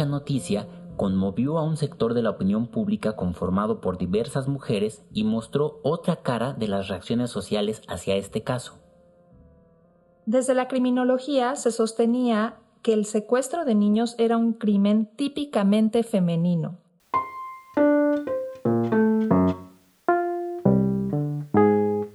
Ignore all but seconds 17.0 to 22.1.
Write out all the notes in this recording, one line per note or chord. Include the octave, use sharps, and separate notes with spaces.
C6
D4
C5
A#2
A3
F#2
F4
C2 G3
D3
G#2 G#4